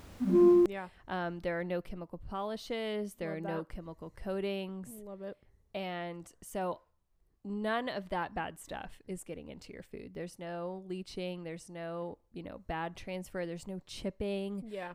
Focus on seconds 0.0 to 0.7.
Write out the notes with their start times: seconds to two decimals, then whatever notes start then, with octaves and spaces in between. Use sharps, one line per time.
0.20 B3
0.25 G3
0.31 F4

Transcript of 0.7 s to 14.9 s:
yeah. Um, there are no chemical polishes, there Love are no chemical coatings, Love it. and so none of that bad stuff is getting into your food. There's no leaching, there's no, you know, bad transfer, there's no chipping Yeah.